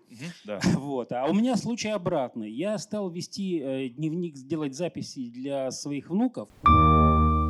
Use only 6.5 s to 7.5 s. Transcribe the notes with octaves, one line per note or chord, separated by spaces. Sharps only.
D#2 D6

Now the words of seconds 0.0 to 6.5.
Угу, да. Вот. А у меня случай обратный. Я стал вести э, дневник, делать записи для своих внуков,